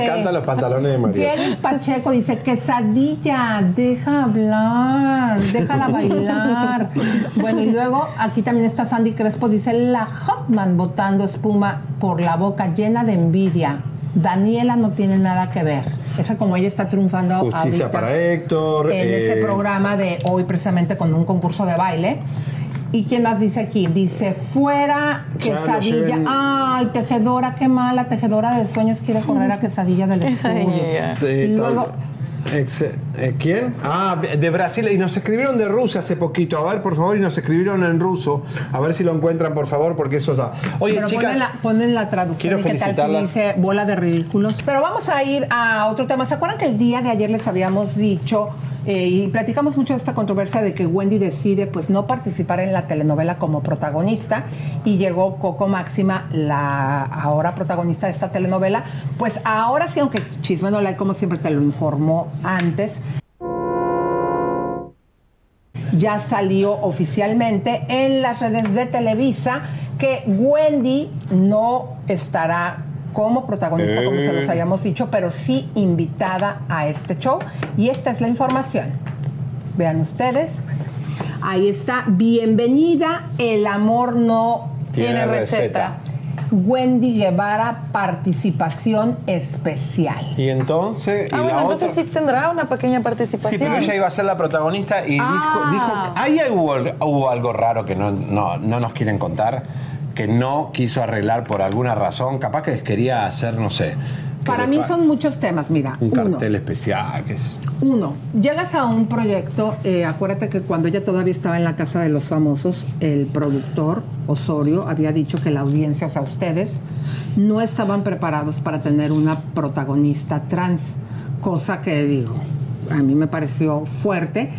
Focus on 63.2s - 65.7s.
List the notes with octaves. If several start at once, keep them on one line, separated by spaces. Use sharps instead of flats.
A1 D2 C#3 F3 F4 B4